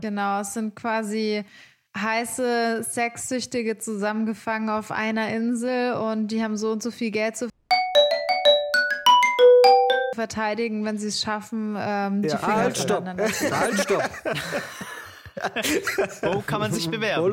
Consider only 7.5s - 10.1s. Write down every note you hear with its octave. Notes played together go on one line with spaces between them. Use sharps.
F#5
D5
E5
F#5
D5
F#6
G#6
B5
C7
B4
G5
C5